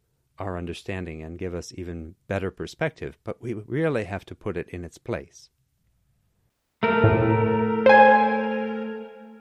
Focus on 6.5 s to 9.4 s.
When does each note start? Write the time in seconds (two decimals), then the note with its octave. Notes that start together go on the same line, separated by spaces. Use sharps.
6.83 A3 A#4
7.04 A2
7.86 C5 G#5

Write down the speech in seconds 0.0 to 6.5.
our understanding and give us even better perspective, but we really have to put it in its place.